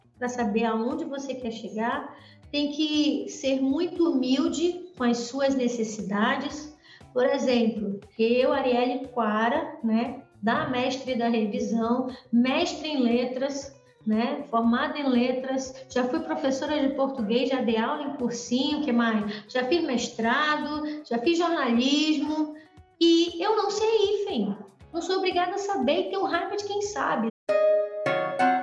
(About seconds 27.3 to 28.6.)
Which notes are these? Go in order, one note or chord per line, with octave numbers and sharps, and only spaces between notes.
G#4 D#5
D#3 F#3 F4 C#5
F#3 C4 F4 C#5 F#5